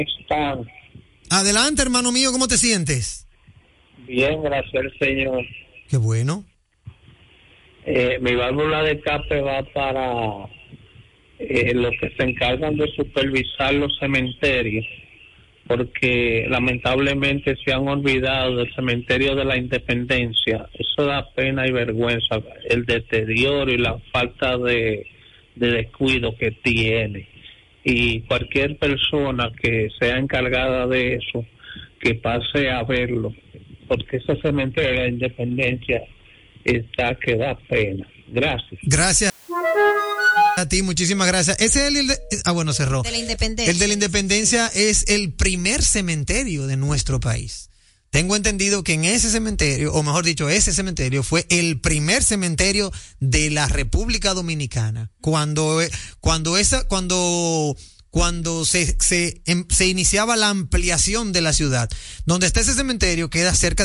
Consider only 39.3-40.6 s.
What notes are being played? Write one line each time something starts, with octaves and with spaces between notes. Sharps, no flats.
F4
E5
G#4
D#6
F#6
G#5